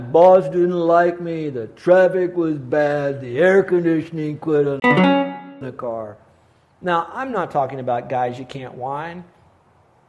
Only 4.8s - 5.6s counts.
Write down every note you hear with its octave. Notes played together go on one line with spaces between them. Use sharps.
B3
D3
F#3
C#4